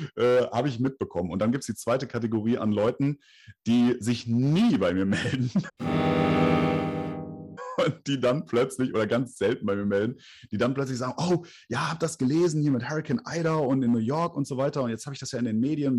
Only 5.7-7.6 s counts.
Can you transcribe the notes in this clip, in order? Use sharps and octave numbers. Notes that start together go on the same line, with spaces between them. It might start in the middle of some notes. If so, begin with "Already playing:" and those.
E2 G2 D#3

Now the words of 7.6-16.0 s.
und die dann plötzlich, oder ganz selten bei mir melden, die dann plötzlich sagen, oh, ja, hab das gelesen hier mit Hurricane Ida und in New York und so weiter. Und jetzt habe ich das ja in den Medien.